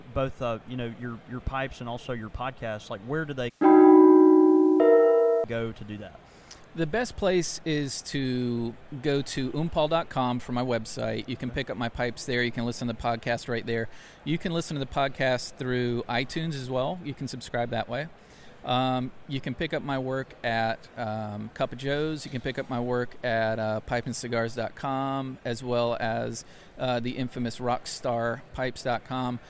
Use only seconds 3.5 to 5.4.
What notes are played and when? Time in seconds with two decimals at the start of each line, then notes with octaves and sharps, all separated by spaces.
3.61 D4 D#4 F#4 G5 B5
4.80 A#4 B4 E5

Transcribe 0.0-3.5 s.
both, uh, you know, your your pipes and also your podcast, like where do they